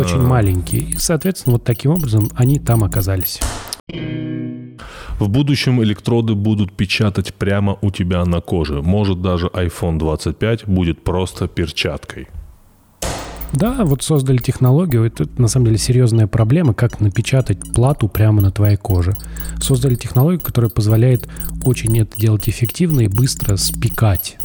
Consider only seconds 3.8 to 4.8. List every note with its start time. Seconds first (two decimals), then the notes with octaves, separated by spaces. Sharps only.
3.89 E3
3.93 D#3
3.97 B2